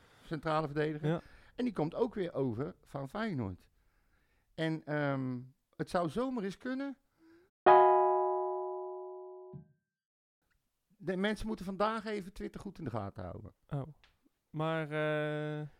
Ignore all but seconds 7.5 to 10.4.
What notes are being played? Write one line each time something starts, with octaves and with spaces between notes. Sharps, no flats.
F#4 D#5 F5 G#5 B5